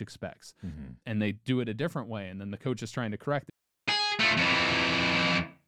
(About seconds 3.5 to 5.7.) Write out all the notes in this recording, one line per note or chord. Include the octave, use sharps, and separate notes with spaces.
G#4
A3 F4
F2 E3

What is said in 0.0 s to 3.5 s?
expects, Mm-hmm. and they do it a different way, and then the coach is trying to correct